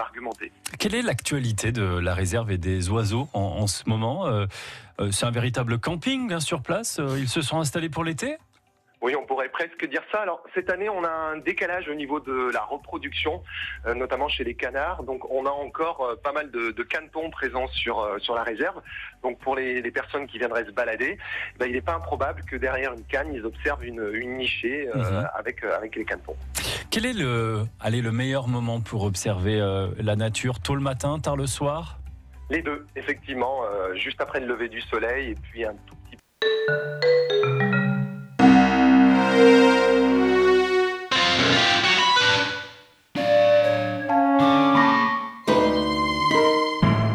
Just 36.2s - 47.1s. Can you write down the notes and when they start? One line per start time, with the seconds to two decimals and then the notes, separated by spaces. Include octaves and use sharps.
36.42 A4
36.68 D3
37.02 B4
37.30 G#4
37.43 C3
37.60 G3
37.73 C#3
38.39 C2 F#5
38.99 A#4 C5
40.03 F#4
41.12 C4 F4
41.39 B1 F#2
41.52 F4 G4
41.84 F#4 C#5
41.98 B5
42.16 D4 B4
43.16 D4 D5 F5
43.64 C#5
44.09 C#4 F5 A5
44.40 D3 D6
44.75 A#3 A5 B5 C#6 A#6
45.47 D2 D#4 B4 C6
46.31 D#4 A#4 B5
46.82 A2 E3 G#3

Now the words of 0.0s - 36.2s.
argumenter. Quelle est l'actualité de la réserve et des oiseaux en, en ce moment? Euh, C'est un véritable camping hein, sur place? Ils se sont installés pour l'été? Oui, on pourrait presque dire ça. Alors cette année, on a un décalage au niveau de la reproduction, euh, notamment chez les canards. Donc on a encore euh, pas mal de, de canetons présents sur euh, sur la réserve. Donc pour les, les personnes qui viendraient se balader, ben, il n'est pas improbable que derrière une canne, ils observent une, une nichée Mhm. avec avec les canetons. Quel est le, allez, le meilleur moment pour observer la nature? Tôt le matin, tard le soir? Les deux, effectivement, euh, juste après le lever du soleil et puis un tout petit